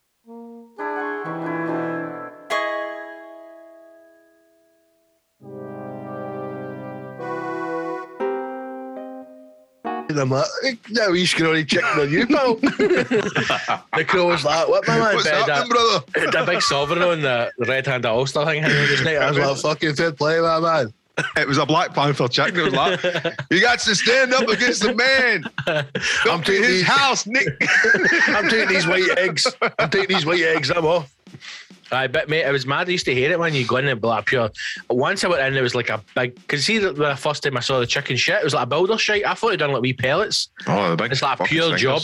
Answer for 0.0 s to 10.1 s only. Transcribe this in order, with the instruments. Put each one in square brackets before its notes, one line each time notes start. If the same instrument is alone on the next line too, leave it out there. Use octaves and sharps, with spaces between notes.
[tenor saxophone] A#3
[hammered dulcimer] D4 E4 D5 [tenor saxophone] G#4
[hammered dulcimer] F#5 C6 C#6
[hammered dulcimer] C3 D#3 C#6 [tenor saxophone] E3
[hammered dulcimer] A#2 D3 E4
B2 D3 C4
[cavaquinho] E4 G#4 D#5 C#6
[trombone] G#2 [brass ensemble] C3 G3 G4
[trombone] E3 [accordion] F#4 B4
[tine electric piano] C4 [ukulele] G4 A#4 B4
[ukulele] D#5
[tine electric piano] A#3 F#4 [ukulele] D#4 G#5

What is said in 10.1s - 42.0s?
And I'm like, "No, he's scrawny chicken on you, pal." the crow was like, "What, my man?" What's happening, that, brother? the big sovereign on the, the red-handed Ulster thing hanging on his. I was like, fucking fair play, my man. it was a black panther chicken it was like you got to stand up against the man I'm to taking his these, house Nick I'm taking these white eggs. I'm taking these white eggs. I'm off. Aye, bet, mate, it was mad. I used to hate it when you go in and black pure. Once I went in, it was like a big. Because see, the, the first time I saw the chicken shit, it was like a builder shite. I thought it done like wee pellets. oh the big It's like a pure stinkers.